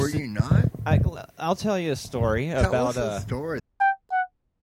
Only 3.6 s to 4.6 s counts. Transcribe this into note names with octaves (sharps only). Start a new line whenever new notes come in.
G5
F#5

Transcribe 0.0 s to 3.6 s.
Were used you to. not? I, I'll tell you a story Tell about us a uh, story.